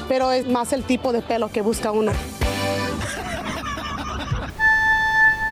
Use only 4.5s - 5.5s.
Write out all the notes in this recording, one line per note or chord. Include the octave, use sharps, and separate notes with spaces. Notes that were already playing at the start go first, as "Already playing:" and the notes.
A5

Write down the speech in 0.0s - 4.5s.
pero es más el tipo de pelo que busca uno.